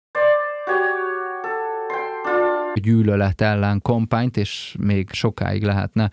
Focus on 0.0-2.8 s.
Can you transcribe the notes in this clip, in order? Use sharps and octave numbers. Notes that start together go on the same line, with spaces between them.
C5 D5
F#4 G4 C#5
A4
G5 C6
D4 F4